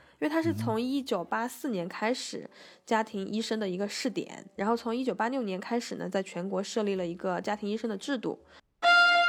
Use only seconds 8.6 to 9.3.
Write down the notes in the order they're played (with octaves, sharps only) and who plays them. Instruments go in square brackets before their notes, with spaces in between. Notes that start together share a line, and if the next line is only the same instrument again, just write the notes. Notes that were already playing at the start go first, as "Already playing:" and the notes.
[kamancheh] F5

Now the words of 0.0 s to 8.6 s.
因为它是从一九八四年开始家庭医生的一个试点，然后从一九八六年开始呢，在全国设立了一个家庭医生的制度，